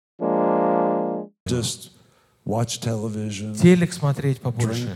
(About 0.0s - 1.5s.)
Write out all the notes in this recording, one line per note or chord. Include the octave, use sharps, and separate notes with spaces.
F3 G#3 A#3 D4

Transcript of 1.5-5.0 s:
just watch television, Телек смотреть побольше.